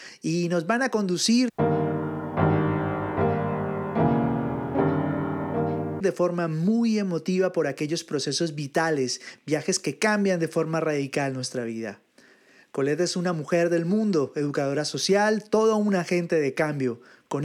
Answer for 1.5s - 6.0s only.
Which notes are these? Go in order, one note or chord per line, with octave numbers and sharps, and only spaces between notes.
G1 G2 D#3 A#3
G#1 G2 D#3
G#1 G2 G3 A#3
E1 D#2 C#3 E3 A#3
G1 G2 D#3 G3 C#4
G2 D#3 A#3